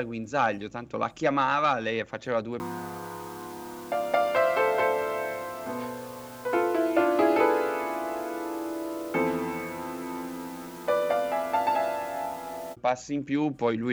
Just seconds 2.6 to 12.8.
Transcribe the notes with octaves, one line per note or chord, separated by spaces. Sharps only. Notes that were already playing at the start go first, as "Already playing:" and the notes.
Already playing: G#2 F3 B3
D5 F5
D5 F5
C5 E5
A4 C5
A4 C5
B2 B3
B4
F4 A4
E4
D4 F4
E4 G#4
A4
G#4 B4
F2 E3 B3 A4 C5
B4 D5
D5 F5
E5 G#5
F5 A5
A5
E5 G#5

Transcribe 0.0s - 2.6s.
guinzaglio, tanto la chiamava, lei faceva due